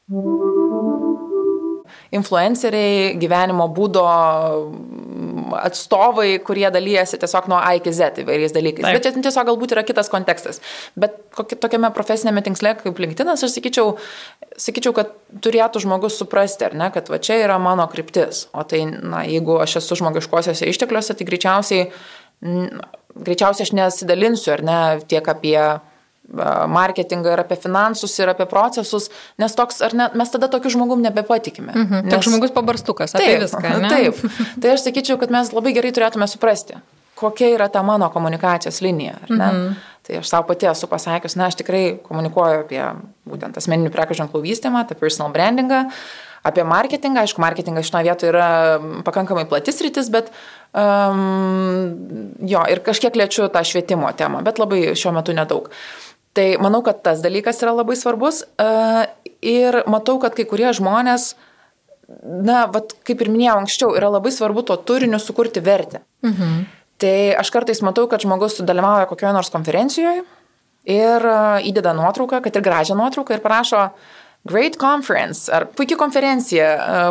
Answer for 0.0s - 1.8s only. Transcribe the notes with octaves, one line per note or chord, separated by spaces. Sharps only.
G3
E4
G4
E4
A3
D4
E4
G4
E4
E4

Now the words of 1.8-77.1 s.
influenceriai, gyvenimo būdo atstovai, kurie dalyjasi tiesiog nuo A iki Z įvairiais dalykais. Taip. Bet čia tiesiog galbūt yra kitas kontekstas. Bet kokie, tokiame profesinėme tinkle kaip LinkedInas, aš sakyčiau, sakyčiau, kad turėtų žmogus suprasti, ar ne, kad va čia yra mano kryptis. O tai, na, jeigu aš esu žmogiškosiuose ištekliuose, tai greičiausiai, greičiausiai aš nesidalinsiu, ar ne, tiek apie marketingą ir apie finansus ir apie procesus, nes toks, ar ne, mes tada tokiu žmogum nebepatikime. Mhm. Nes... Toks žmogus pabarstukas, apie taip, viską. Ne? Taip. Tai aš sakyčiau, kad mes labai gerai turėtume suprasti, kokia yra ta mano komunikacijos linija. Mhm. Tai aš savo pati esu pasakius, na, aš tikrai komunikuoju apie būtent asmeninių prekių ženklų vystymą, apie personal brandingą, apie marketingą. Aišku, marketingas šitoje vietoje yra pakankamai platis rytis, bet um, jo, ir kažkiek lėčiu tą švietimo temą, bet labai šiuo metu nedaug. Uh, Tai manau, kad tas dalykas yra labai svarbus e, ir matau, kad kai kurie žmonės, na, vat, kaip ir minėjau anksčiau, yra labai svarbu to turiniu sukurti vertę. Mhm. Tai aš kartais matau, kad žmogus dalyvauja kokioje nors konferencijoje ir e, įdeda nuotrauką, kad ir gražią nuotrauką ir parašo, uh, Great conference, ar puikia konferencija, e,